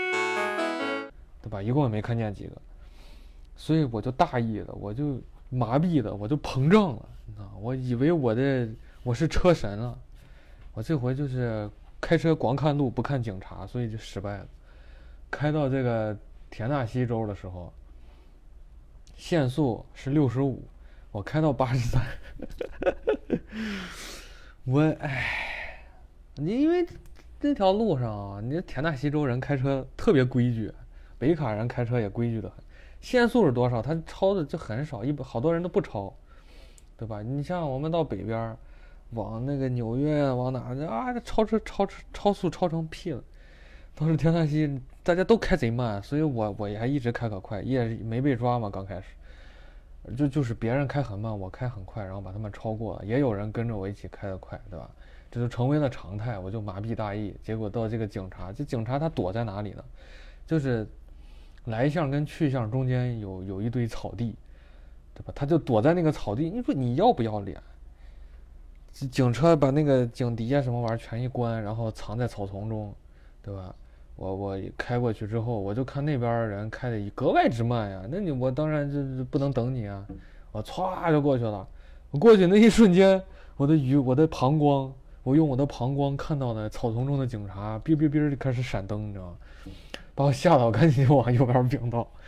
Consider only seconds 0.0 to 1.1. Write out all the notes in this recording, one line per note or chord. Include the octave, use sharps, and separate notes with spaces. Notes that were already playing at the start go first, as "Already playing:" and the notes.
Already playing: F#4
A2
G#3
B3 E4
A2 C#4